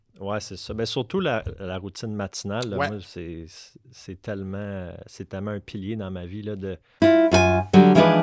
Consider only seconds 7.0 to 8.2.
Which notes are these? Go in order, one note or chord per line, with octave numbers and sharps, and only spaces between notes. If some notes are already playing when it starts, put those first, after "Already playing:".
E4 F4
F#2 F4 A4 G#5
D3 F#3 G3
E3 F3 G#3 D4 D#4 B4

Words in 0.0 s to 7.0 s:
Ouais, c'est ça. Mais ben, surtout la, routine matinale, c'est tellement, tellement un pilier dans ma vie. Là, de,